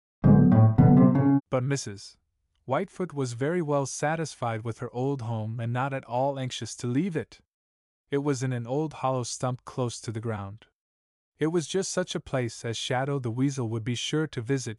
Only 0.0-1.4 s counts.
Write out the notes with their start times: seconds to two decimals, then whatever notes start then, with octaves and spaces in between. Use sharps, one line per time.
0.24 G#2 D3 F#3 B3
0.52 A2
0.78 B2 D3 F#3 B3
0.97 C3
1.15 C#3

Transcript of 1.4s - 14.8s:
But Mrs. Whitefoot was very well satisfied with her old home and not at all anxious to leave it. It was in an old hollow stump close to the ground. It was just such a place as Shadow the Weasel would be sure to visit